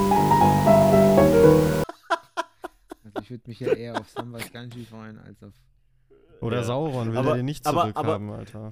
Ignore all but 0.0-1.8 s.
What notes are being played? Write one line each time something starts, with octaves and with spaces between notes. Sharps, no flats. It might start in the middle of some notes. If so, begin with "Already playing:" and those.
Already playing: G2 G3 B5
G#5
G1 A#5
A#5
G1 G#5
G2 E5
G3 E5
D#2 C#5
A#4
D#3 B4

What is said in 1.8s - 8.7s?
Also ich würde mich ja eher auf Samwise Ganji freuen, als auf. Oder Ja. Sauron will Aber- er den nicht aber- zurückhaben, Alter.